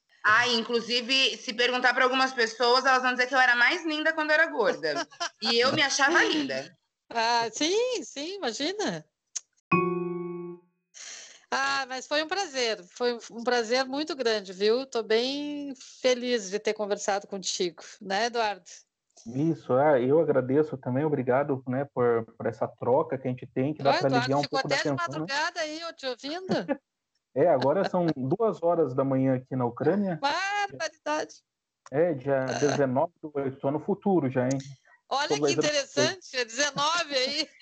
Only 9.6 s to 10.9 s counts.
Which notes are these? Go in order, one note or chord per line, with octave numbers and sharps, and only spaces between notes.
F3 F#4 C#6 D#7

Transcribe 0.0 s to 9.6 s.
ah, inclusive, se perguntar para algumas pessoas, elas vão dizer que eu era mais linda quando eu era gorda. E eu me achava linda. Ah, sim, sim, imagina.